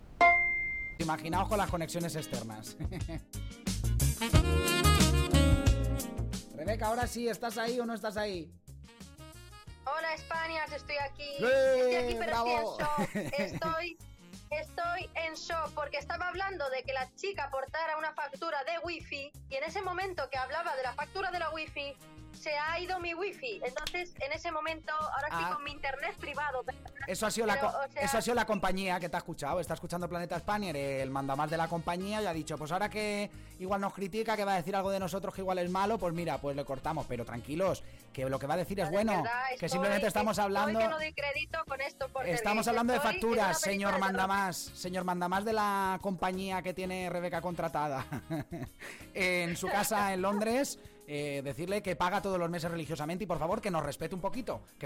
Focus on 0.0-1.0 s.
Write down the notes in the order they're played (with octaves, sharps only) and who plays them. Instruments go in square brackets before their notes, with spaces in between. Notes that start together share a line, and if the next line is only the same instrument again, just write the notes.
[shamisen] F4 [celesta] C7